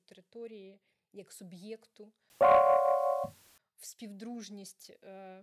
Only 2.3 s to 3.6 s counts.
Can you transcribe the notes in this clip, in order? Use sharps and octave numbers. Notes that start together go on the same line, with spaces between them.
C#5 D5 F5 F#5 C6 C#6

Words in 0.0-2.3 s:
території як суб'єкту